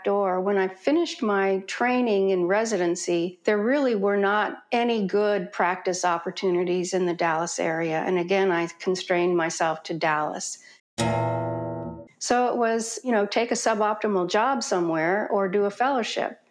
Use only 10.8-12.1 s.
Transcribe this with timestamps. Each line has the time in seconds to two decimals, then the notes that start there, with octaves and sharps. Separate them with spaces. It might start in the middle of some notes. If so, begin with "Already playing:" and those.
10.98 E2 A#2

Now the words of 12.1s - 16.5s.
So it was, you know, take a suboptimal job somewhere or do a fellowship.